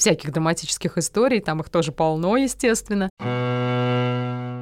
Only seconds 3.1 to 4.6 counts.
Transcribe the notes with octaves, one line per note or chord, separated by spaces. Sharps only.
B2